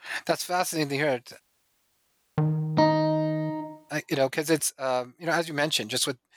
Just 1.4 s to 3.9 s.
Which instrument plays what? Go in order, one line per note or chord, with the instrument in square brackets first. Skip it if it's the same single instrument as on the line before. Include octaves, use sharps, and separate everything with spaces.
[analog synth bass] D#3
[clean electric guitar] D#4